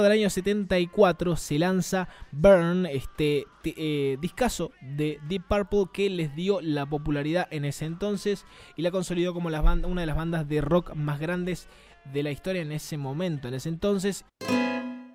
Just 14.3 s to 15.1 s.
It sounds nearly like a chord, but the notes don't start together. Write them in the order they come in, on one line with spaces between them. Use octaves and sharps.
C5 E4 B3 C#4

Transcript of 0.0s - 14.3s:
del año 74 se lanza Burn, este eh, discazo de Deep Purple que les dio la popularidad en ese entonces y la consolidó como una de las bandas de rock más grandes de la historia en ese momento, en ese entonces,